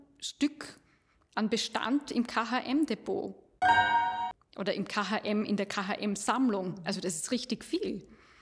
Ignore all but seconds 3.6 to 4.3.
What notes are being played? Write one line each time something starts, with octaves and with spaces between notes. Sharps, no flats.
F#5 A#5 G6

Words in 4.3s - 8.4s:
oder im KHM, in der KHM-Sammlung. Also das ist richtig viel.